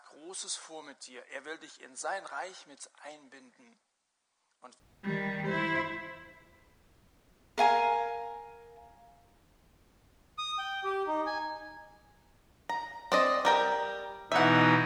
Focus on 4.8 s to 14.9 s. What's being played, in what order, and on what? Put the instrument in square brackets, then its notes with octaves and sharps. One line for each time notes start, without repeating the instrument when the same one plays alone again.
[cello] D#3 G3
E4 C5
[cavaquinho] A#4 F5 G#5 A#5
[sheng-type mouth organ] D#6
G5
G4
D#4
G#5
[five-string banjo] A#5
C4 D5 D#5
G3 A#4 G5
[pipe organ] B2 E3 D#4 [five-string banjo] E5 F#5